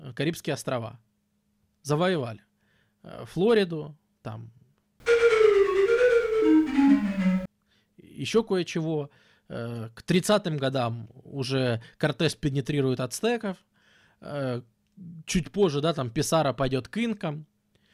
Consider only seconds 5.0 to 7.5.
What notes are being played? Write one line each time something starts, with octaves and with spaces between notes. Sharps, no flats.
A#4
A#4
A4
G#4
G4
F#4
G4
A#4
B4
A#4
A4
A4
D#4
C4
C#4
G#3
G3
F#3